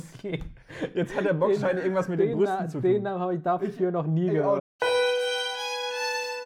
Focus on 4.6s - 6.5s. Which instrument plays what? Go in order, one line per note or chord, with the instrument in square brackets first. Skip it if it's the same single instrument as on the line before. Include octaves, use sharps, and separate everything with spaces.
[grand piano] B4 [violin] G5
[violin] G5
G#5
A5